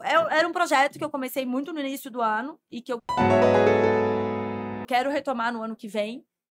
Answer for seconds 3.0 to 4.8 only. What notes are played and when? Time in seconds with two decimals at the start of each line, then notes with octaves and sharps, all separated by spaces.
3.09 B5
3.17 G#2 F#3 B3 F#5 A5
3.30 C#5 E5
3.42 B4 D#5
3.54 G#4 B4
3.67 A4
3.84 A4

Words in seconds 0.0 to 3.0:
é- Era um projeto que eu comecei muito no início do ano e que eu